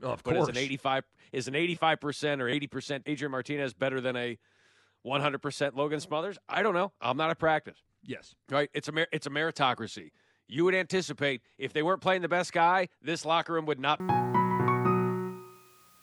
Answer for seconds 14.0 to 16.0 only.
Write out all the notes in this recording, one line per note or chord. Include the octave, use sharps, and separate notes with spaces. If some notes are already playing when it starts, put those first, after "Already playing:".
Already playing: F#3
B2 G#5
F#3 B5
B5
B2
C#6
F#3 D#6